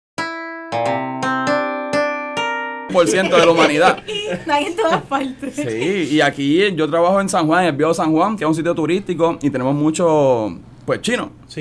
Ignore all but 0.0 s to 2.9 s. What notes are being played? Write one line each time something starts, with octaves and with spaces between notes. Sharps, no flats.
E4
A#2
C3
C4
D4
D4
A#4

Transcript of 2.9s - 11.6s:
por ciento de la humanidad. Hay en todas partes. Sí, y aquí yo trabajo en San Juan, en el Viejo San Juan, que es un sitio turístico, y tenemos mucho, pues, chino. Sí.